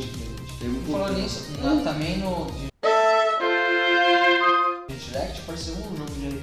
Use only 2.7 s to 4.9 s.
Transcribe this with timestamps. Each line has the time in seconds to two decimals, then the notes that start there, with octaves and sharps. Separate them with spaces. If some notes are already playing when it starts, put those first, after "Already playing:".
2.83 A4 E5
3.41 F4 A4 C5
3.96 F5
4.41 D#6